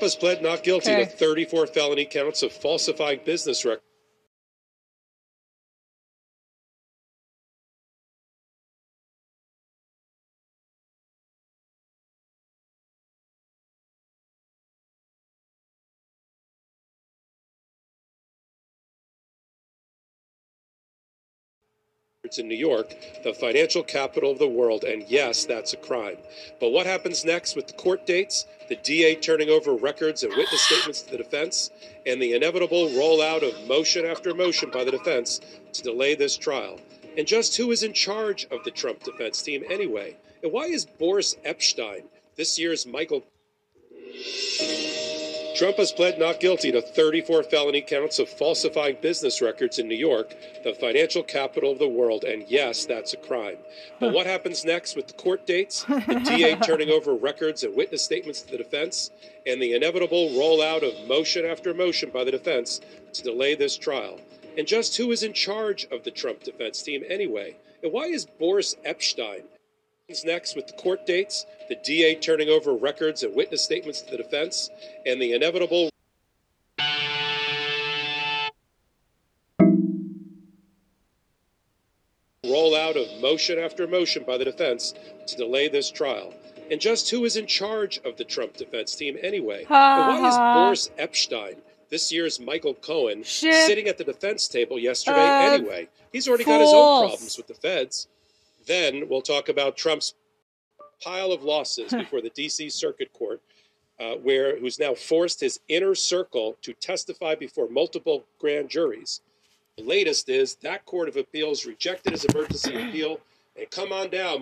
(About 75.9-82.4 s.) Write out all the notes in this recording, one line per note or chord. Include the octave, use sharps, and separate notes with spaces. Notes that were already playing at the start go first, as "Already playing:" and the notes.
A4 F#5
F3 G3 B3 D#4 E4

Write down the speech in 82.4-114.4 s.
rollout of motion after motion by the defense to delay this trial. And just who is in charge of the Trump defense team anyway? And why is. Boris Epshteyn, this year's Michael Cohen, Ship sitting at the defense table yesterday of anyway? He's already got his own problems with the feds. Then we'll talk about Trump's pile of losses before the D.C. Circuit Court, uh, where who's now forced his inner circle to testify before multiple grand juries. The latest is that Court of Appeals rejected his emergency appeal. And come on down,